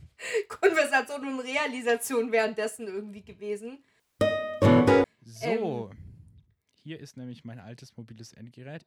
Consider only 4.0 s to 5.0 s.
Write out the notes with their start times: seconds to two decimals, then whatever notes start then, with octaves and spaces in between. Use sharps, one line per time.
4.21 D#5
4.62 B2 D3 E3 C#5
4.87 C#4 F#4 G#4 A#4 B4